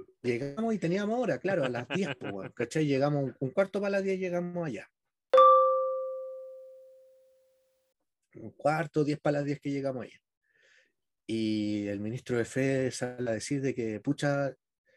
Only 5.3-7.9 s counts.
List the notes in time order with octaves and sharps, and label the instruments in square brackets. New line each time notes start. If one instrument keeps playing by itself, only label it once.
[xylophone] C5 D6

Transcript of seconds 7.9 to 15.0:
Un cuarto, 10 para las 10 que llegamos allá. Y el ministro de Fe sale a decir de que, pucha,